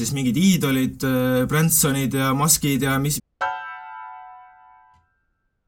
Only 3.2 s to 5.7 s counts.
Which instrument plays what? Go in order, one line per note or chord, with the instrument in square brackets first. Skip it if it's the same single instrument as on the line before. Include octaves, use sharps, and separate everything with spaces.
[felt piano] F#5 A5 B5 E6 F6 G6